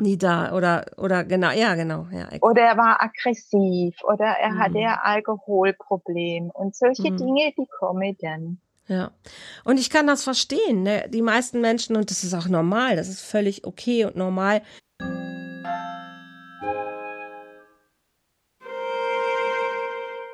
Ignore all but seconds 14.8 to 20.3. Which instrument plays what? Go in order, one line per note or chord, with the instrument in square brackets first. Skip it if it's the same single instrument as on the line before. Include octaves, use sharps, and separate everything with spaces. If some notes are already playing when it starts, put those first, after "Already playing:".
[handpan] F3 G3 C4 [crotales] D6 G#6
[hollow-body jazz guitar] F5 A5 [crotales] E6 G6
[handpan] D#4 G#4 C5 [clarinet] G#5
[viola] A#4 C5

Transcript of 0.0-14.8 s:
Nie da oder oder genau, ja genau, ja. Oder er war aggressiv oder er mhm. hatte ein Alkoholproblem und solche mhm. Dinge, die kommen dann. Ja. Und ich kann das verstehen. Ne? Die meisten Menschen, und das ist auch normal, das ist völlig okay und normal,